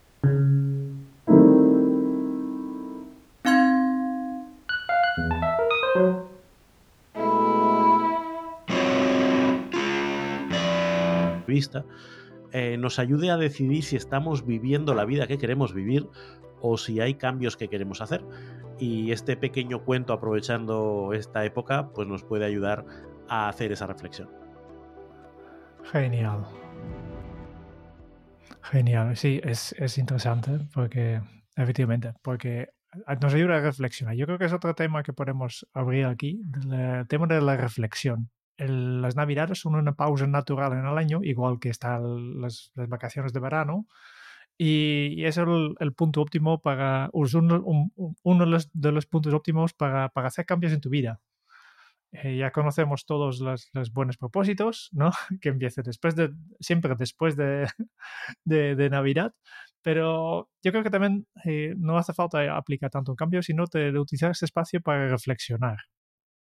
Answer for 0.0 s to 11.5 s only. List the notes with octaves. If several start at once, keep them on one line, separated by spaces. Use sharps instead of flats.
C#3
D#3 G3 A3 C4 D#4 E4
C4 D#4 F5 C6 G#6
F#6
F5
F#6
E2
A5
E5
A#4
D#6
C5
F#3
B2 G#3 A3 E4
G3 C4 D#4 F4 F#4 C#5
C#4 F4
F2 D5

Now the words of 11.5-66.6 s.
vista, eh, nos ayude a decidir si estamos viviendo la vida que queremos vivir o si hay cambios que queremos hacer. Y este pequeño cuento, aprovechando esta época, pues nos puede ayudar a hacer esa reflexión. Genial. Genial, sí, es, es interesante porque, efectivamente, porque nos ayuda a reflexionar. Yo creo que es otro tema que podemos abrir aquí, el tema de la reflexión. las navidades son una pausa natural en el año, igual que están las, vacaciones de verano, y, es el, punto óptimo para, uno, uno de, los, puntos óptimos para, para hacer cambios en tu vida. Eh, ya conocemos todos los, los, buenos propósitos, ¿no? Que empiece después de, siempre después de, de, Navidad, pero yo creo que también eh, no hace falta aplicar tanto un cambio, sino de, utilizar ese espacio para reflexionar